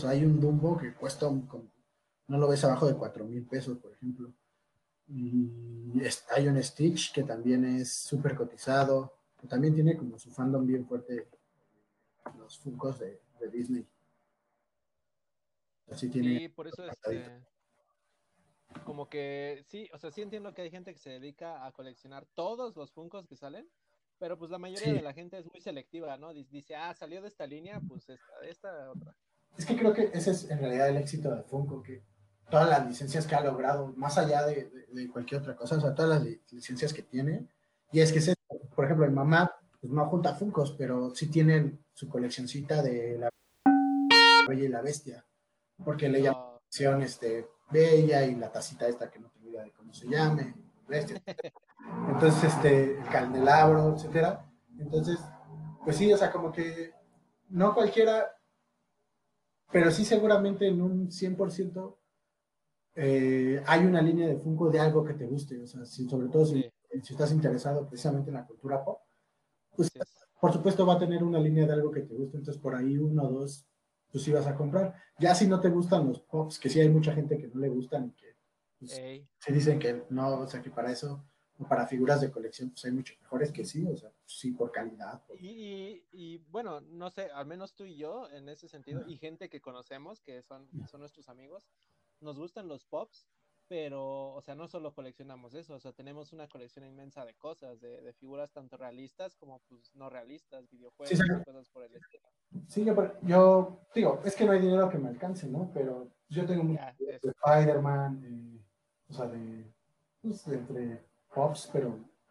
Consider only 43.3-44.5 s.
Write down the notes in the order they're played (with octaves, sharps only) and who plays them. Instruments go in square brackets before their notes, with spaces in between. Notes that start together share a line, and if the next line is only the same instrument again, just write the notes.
[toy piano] C#4
[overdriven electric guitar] A#4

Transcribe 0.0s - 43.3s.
Hay un Dumbo que cuesta un, como, no lo ves abajo de cuatro mil pesos, por ejemplo. Y hay un Stitch que también es súper cotizado. También tiene como su fandom bien fuerte los Funkos de, de Disney. Así tiene. Sí, por eso este, como que sí, o sea, sí entiendo que hay gente que se dedica a coleccionar todos los Funkos que salen, pero pues la mayoría sí. de la gente es muy selectiva, ¿no? Dice, ah, salió de esta línea, pues esta, esta otra. Es que creo que ese es en realidad el éxito de Funko, que todas las licencias que ha logrado, más allá de, de, de cualquier otra cosa, o sea, todas las licencias que tiene, y es que, se, por ejemplo, mi mamá pues no junta Funkos, pero sí tienen su coleccioncita de La